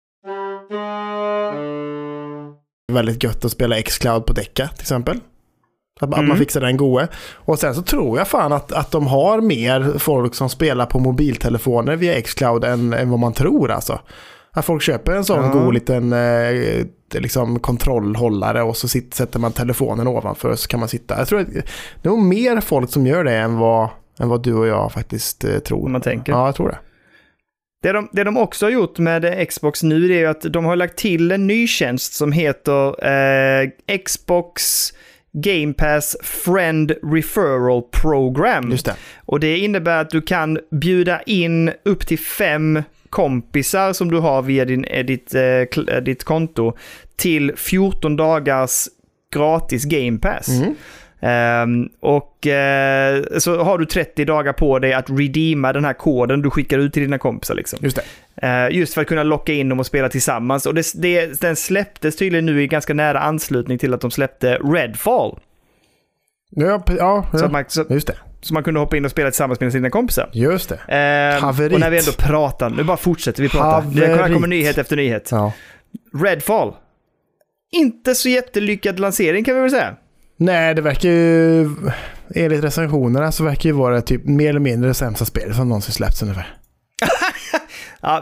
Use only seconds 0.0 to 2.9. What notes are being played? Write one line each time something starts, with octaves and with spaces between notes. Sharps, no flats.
G3
G#3
D3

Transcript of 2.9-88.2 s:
väldigt gött att spela X-Cloud på Decca till exempel. Att, att man Mm. fixar den goe. Och sen så tror jag fan att, att de har mer folk som spelar på mobiltelefoner via X-Cloud än, än vad man tror alltså. Att folk köper en sån Ja. god liten eh, liksom kontrollhållare och så sitter, sätter man telefonen ovanför så kan man sitta. Jag tror att det är nog mer folk som gör det än vad, än vad du och jag faktiskt eh, tror. Man tänker. Ja, jag tror det. Det de, det de också har gjort med Xbox nu är att de har lagt till en ny tjänst som heter eh, Xbox Game Pass Friend Referral Program. Just det. Och det innebär att du kan bjuda in upp till fem kompisar som du har via din, eh, ditt, eh, eh, ditt konto till 14 dagars gratis Game Pass. Mm. Ehm, och eh, så har du 30 dagar på dig att redeema den här koden du skickar ut till dina kompisar. Liksom. Just det. Eh, just för att kunna locka in dem och spela tillsammans. Och det, det, den släpptes tydligen nu i ganska nära anslutning till att de släppte Redfall. Ja, ja, Så, ja. att man, så, just det. så man kunde hoppa in och spela tillsammans med sina kompisar. Just det. Eh, Haverit. och när vi ändå pratar, nu bara fortsätter vi prata. Det kommer nyhet efter nyhet. Ja. Redfall. Inte så jättelyckad lansering kan vi väl säga. Nej, det verkar ju... Enligt recensionerna så verkar ju vara typ mer eller mindre det sämsta spelet som någonsin släppts ungefär. Ja,